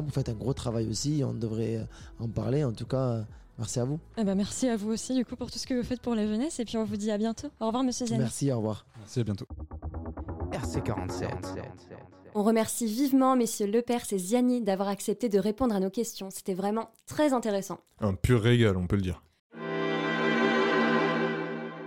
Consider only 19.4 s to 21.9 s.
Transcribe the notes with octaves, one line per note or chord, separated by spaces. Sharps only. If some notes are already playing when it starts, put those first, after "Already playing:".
E3 A#3 D4 G4 C5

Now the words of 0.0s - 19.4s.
Vous faites un gros travail aussi. On devrait en parler. En tout cas, merci à vous. Eh ben, Merci à vous aussi du coup pour tout ce que vous faites pour la jeunesse et puis on vous dit à bientôt. Au revoir Monsieur Zani. Merci, au revoir. Merci, à bientôt. RC47. On remercie vivement messieurs Lepers et Ziani d'avoir accepté de répondre à nos questions. C'était vraiment très intéressant. Un pur régal, on peut le dire.